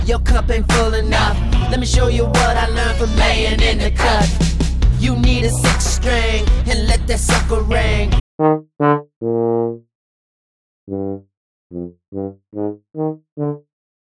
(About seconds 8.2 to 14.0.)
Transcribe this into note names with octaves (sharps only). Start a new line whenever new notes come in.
D#3
D3
A#2
G2
F2
G2
G#2
D#3
D3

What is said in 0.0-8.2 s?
Your cup ain't full enough. Let me show you what I learned from laying in the cut. You need a six string and let that sucker ring.